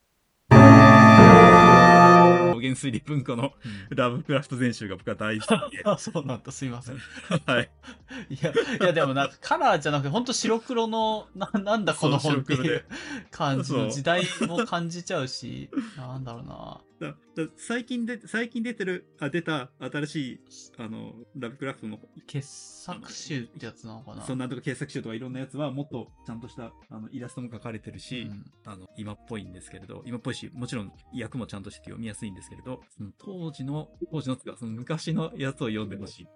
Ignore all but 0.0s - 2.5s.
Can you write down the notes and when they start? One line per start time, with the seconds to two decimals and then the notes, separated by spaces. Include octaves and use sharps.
0.51 A2 C3 C#4 D#5 A5 D6
1.18 B1 F3 A3 A#3
1.67 B2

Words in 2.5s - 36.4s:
推理文庫のラブクラフト全集が僕は大好きで、あ、 そうなんだ、すいません。いはい。や、いやでもなんかカラーじゃなくて、ほんと白黒の、な、なんだこの本っていう感じの時代も感じちゃうし、なんだろうな。だだ最近で、最近出てる、あ、出た新しい、あの、ラブクラフトの、傑作集ってやつなのかな？そんなとか傑作集とかいろんなやつはもっとちゃんとした、あの、イラストも描かれてるし、うんあの、今っぽいんですけれど、今っぽいし、もちろん役もちゃんとしてて読みやすいんですけれど、その当時の、当時のつか、その昔のやつを読んでほしい。